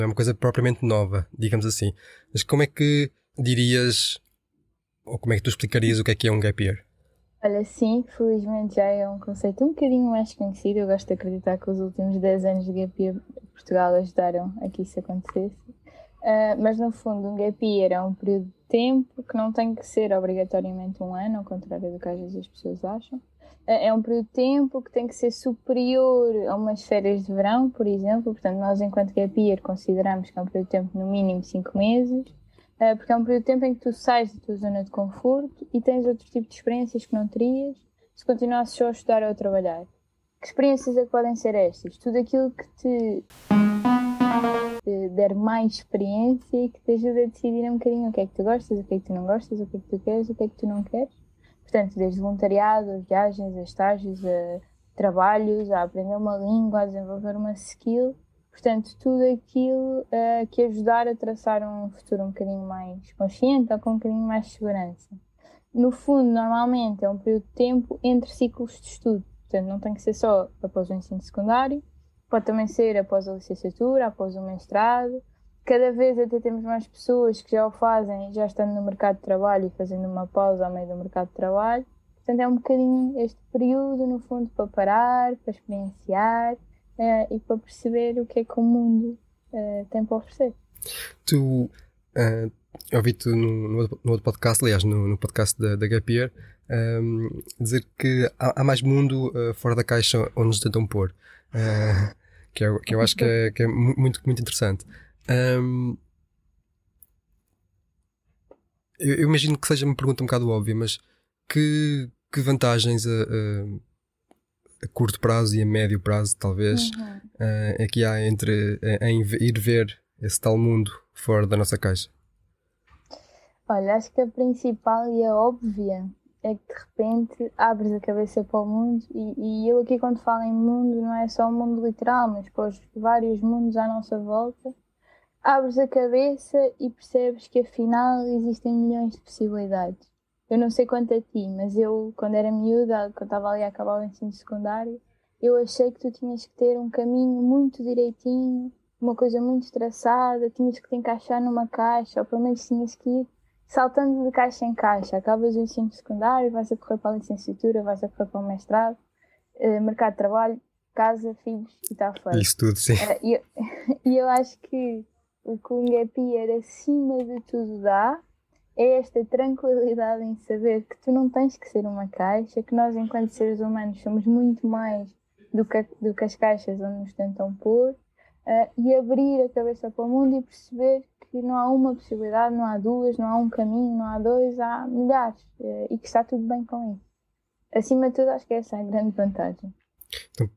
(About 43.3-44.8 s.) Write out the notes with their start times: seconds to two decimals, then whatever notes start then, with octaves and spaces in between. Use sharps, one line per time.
43.51 G#3
43.85 B3
44.20 B3
44.31 A#3
44.44 A#3
44.54 A#3